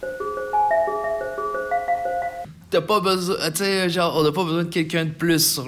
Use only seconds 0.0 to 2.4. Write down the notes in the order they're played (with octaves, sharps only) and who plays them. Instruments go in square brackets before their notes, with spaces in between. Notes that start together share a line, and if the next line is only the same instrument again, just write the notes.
[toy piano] C5
G#4
C5
G#5
E5
G#4
E5
C5
G#4
C5
F5
F5
C5
F5